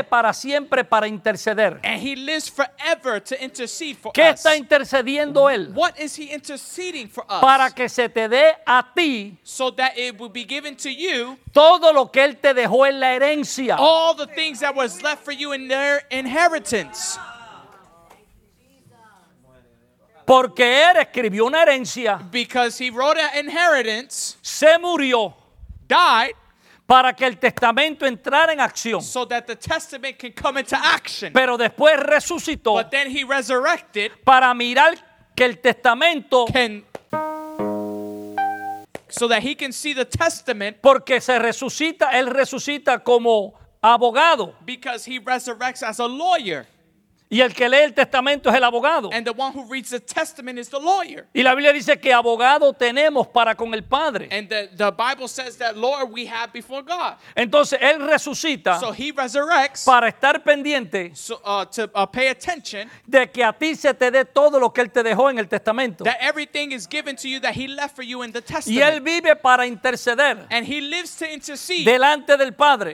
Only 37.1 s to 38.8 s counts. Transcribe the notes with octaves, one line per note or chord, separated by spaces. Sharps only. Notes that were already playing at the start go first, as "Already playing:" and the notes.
D#4
G#2
G5